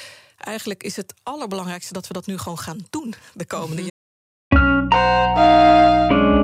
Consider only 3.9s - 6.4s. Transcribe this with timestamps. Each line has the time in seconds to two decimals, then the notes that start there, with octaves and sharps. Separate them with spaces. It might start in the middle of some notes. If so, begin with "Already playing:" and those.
4.52 B1 C#4 F6
4.92 C5 F#5 A#5
5.36 D#4 F5
6.10 G#3 C#4 D4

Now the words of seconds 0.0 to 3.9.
Eigenlijk is het allerbelangrijkste dat we dat nu gewoon gaan doen de komende mhm.